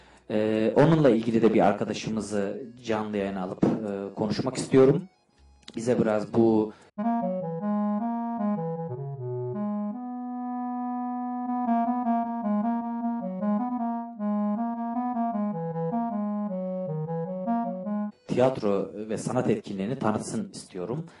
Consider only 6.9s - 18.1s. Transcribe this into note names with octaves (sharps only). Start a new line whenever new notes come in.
G#3
A#3
F#3
E3
G#3
A#3
G#3
E3
E3
B2
C#3
B2
G#3
B3
B3
A#3
B3
A#3
A#3
G#3
A#3
A#3
A#3
F#3
G#3
B3
B3
A#3
G#3
A#3
A#3
B3
A#3
G#3
E3
E3
A#3
G#3
F#3
D#3
E3
F#3
A#3
F#3
G#3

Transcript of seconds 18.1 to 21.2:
tiyatro ve sanat etkinliğini tanıtsın istiyorum.